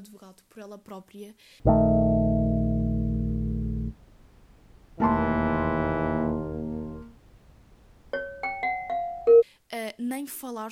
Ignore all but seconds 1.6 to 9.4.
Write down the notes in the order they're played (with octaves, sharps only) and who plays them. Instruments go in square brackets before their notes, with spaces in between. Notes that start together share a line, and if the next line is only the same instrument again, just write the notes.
[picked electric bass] A#1 D#3 A3
[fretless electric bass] E1 A3 [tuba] D#2 [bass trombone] E3 [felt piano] A#3 A5 C6
[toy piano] C#5
G5
F#5
F5
A#4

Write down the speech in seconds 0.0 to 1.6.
advogado por ela própria,